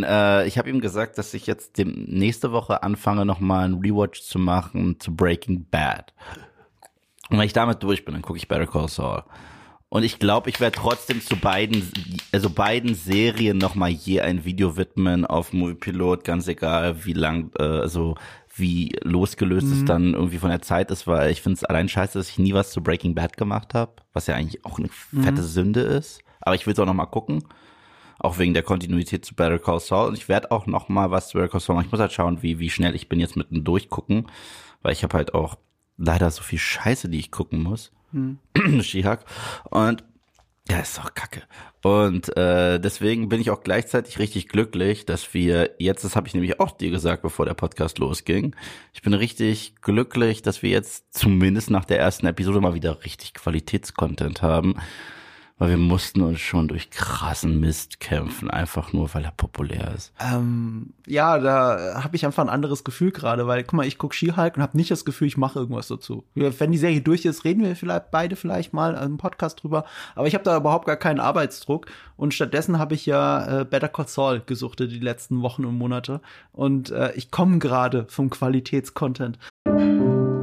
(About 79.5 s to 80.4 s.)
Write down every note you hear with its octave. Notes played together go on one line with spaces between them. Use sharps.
G#3 D4
C3